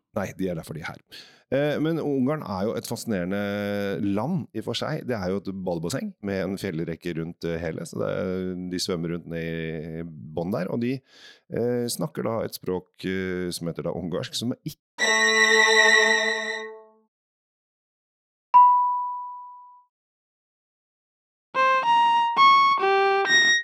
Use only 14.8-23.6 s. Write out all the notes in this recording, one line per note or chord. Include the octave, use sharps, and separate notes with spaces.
A3 A#6 B6
B5
C5
A#5
C#6
G4
A#6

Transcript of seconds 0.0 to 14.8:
Nei, de er derfor de er her. Eh, Men Ungarn er jo et fascinerende land i for seg. Det er jo et badebasseng med en fjellrekke rundt eh, hele, så det er, de svømmer rundt ned i bånn der. Og de eh, snakker da et språk eh, som heter da ungarsk, som er